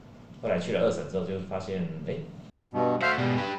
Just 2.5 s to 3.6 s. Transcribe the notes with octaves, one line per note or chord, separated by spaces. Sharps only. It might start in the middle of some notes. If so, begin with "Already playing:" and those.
G2 B2
A3 F#4 C5 E5 F5
G#2 B2 G3
G2 G4 B4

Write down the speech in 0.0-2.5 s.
后来去了二审之后就发现，哎、